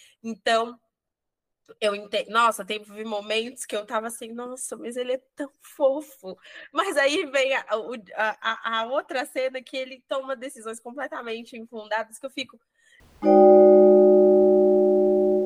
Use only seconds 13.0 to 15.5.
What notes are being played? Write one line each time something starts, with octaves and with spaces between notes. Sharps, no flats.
G#3 D#4 F#4 C5 D5 G5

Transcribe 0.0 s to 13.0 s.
Então, eu entendo. Nossa, teve momentos que eu tava assim, nossa, mas ele é tão fofo. Mas aí vem a, a, a outra cena que ele toma decisões completamente infundadas que eu fico.